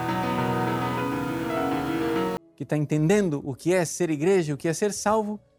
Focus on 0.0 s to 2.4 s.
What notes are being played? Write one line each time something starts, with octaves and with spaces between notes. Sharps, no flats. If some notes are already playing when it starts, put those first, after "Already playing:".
Already playing: E2 B2 B4
F#3
B3
B2 A#4
E2
F#3 G#4
B3
C#3 B4
D#2
E3
A#3
E5
C#3 F#5
D#2
E3
A#3
F#3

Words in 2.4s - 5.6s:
que está entendendo o que é ser igreja, o que é ser salvo,